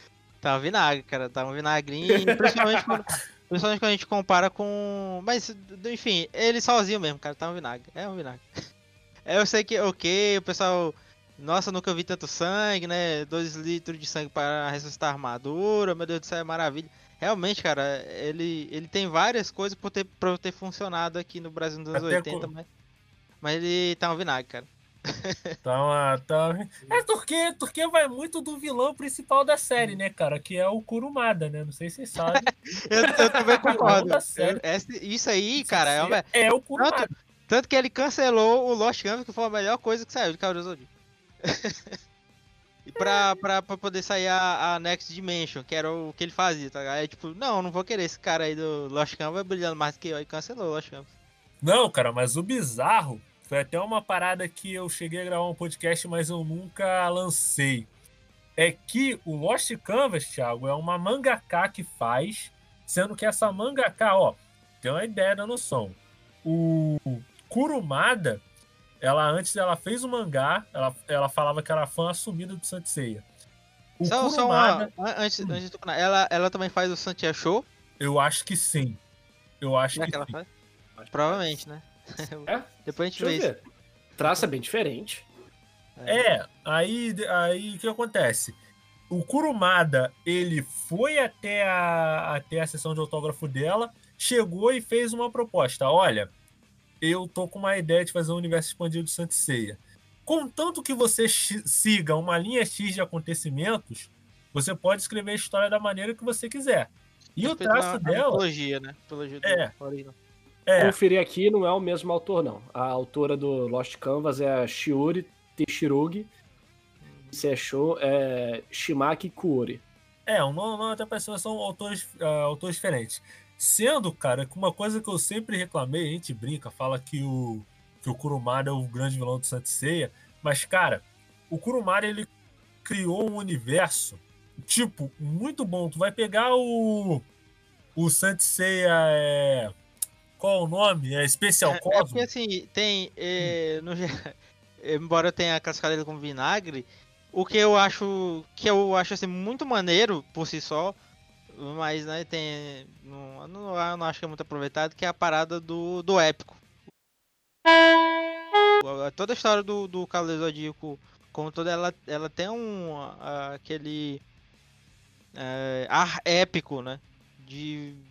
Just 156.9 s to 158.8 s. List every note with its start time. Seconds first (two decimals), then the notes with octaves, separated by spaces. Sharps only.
157.66 E4
158.54 G#4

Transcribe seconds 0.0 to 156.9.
Tá um vinagre, cara. Tá um vinagrinho. Principalmente quando, principalmente quando a gente compara com. Mas, enfim, ele sozinho mesmo, cara. Tá um vinagre. É um vinagre. Eu sei que, ok, o pessoal. Nossa, nunca vi tanto sangue, né? 2 litros de sangue para ressuscitar a armadura. Meu Deus do céu, é maravilha. Realmente, cara, ele, ele tem várias coisas por ter, pra ter funcionado aqui no Brasil nos anos Até 80, co- mas, mas ele tá um vinagre, cara. Então, ah, tá. É porque, porque vai muito do vilão principal da série, né, cara? Que é o Kurumada, né? Não sei se vocês sabem. Eu, eu também concordo. Eu- isso aí, cara, é, uma- É o Kurumada. tanto, tanto que ele cancelou o Lost Canvas, que foi a melhor coisa que saiu de Cavaleiro Zodíaco. e pra, pra, pra poder sair a, a Next Dimension, que era o que ele fazia, tá? Aí, tipo, não, não vou querer esse cara aí do Lost Canvas brilhando mais que eu. Aí cancelou o Lost Canvas. Não, cara, mas o bizarro foi até uma parada que eu cheguei a gravar um podcast, mas eu nunca lancei. É que o Lost Canvas, Thiago, é uma mangaka que faz, sendo que essa mangaka, ó, tem uma ideia da noção. O Kurumada, ela antes ela fez o mangá, ela, ela falava que era fã assumida do Saint Seiya. O Só, só Kurumada, uma, an- antes, antes de tu- ela, ela também faz o Santia Show? eu acho que sim. Eu acho Será que, que ela sim. faz? Provavelmente, né? É? Depois a gente Deixa vê isso. Traça bem diferente. É, aí, aí o que acontece? O Kurumada, ele foi até a, até a sessão de autógrafo dela, chegou e fez uma proposta. Olha, eu tô com uma ideia de fazer um universo expandido de Santa Ceia. Contanto que você siga uma linha X de acontecimentos, você pode escrever a história da maneira que você quiser. E o traço dela. mitologia, né? Mitologia do É. original. É, Conferir aqui, não é o mesmo autor, não. A autora do Lost Canvas é a Shiori Teshirogi. Se achou é Shimaki Kuori. É, o nome nome até parece são autores, ah, autores diferentes. Sendo, cara, que uma coisa que eu sempre reclamei, a gente brinca, fala que o, que o Kurumada é o grande vilão do Saint Seiya, mas, cara, o Kurumada, ele criou um universo, tipo, muito bom. Tu vai pegar o, o Saint Seiya, é, qual o nome? É Special É, é Cosmos? porque assim, tem. é, no ge- embora eu tenha cascado ele com vinagre, o que eu acho. Que eu acho assim, muito maneiro por si só. Mas né, tem. Não, não, eu não acho que é muito aproveitado, que é a parada do, do épico.